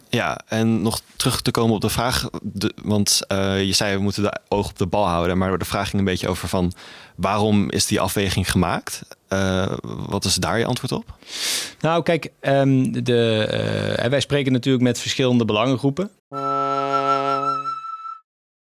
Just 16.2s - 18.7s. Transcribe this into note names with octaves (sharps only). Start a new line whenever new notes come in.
C#3 E6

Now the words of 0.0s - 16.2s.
Ja, en nog terug te komen op de vraag. De, want je zei, we moeten de oog op de bal houden. Maar de vraag ging een beetje over van, waarom is die afweging gemaakt? Uh, wat is daar je antwoord op? Nou, kijk, um, de, uh, wij spreken natuurlijk met verschillende belangengroepen.